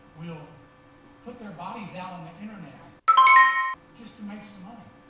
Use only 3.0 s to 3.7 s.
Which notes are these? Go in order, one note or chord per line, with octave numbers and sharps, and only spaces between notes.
E6
C6
C#7
A#6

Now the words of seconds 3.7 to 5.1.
just to make some money